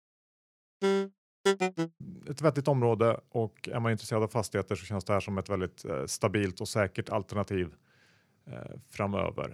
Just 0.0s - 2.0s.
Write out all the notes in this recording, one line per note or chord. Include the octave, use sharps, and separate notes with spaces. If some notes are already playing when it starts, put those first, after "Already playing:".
G3
G3
F#3
E3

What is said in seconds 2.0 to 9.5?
ett vettigt område och är man intresserad av fastigheter så känns det här som ett väldigt eh, stabilt och säkert alternativ Eh, framöver.